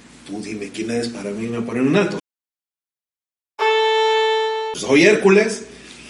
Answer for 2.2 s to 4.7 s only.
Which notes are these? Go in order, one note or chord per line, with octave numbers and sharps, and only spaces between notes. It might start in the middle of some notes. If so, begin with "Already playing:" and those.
A4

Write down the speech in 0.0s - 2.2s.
tú dime quién eres para mí me ponen un alto.